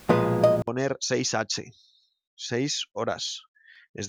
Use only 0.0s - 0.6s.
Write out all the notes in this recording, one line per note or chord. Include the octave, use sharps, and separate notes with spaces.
B1 A#2 F3 G#3 B4
D#5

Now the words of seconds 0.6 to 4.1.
poner 6H, 6 horas. Es